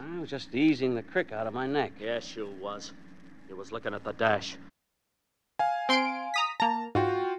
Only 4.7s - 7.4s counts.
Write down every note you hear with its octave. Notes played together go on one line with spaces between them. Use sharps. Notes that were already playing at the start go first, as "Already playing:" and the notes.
F5 G#5
C4 C6 D7
A#5 D#6 B6
A#3 A5 A#5
G#2 F4 F#4 G5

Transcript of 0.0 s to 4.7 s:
I was just easing the crick out of my neck. Yes, you was. You was looking at the dash.